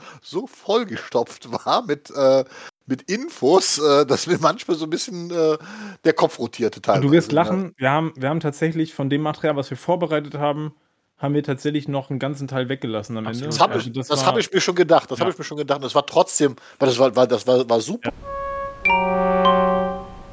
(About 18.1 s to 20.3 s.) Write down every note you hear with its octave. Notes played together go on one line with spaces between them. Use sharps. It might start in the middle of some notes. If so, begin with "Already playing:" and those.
C#5
F#3 G4 A#5 D7
C6